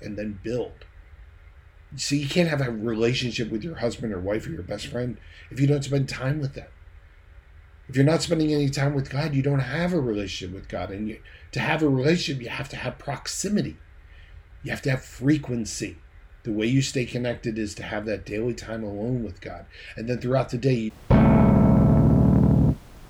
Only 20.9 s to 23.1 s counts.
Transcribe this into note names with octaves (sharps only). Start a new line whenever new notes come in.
D#1 C2 A3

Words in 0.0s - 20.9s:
and then build. See, you can't have a relationship with your husband or wife or your best friend if you don't spend time with them. If you're not spending any time with God, you don't have a relationship with God. And you, to have a relationship, you have to have proximity, you have to have frequency. The way you stay connected is to have that daily time alone with God. And then throughout the day, you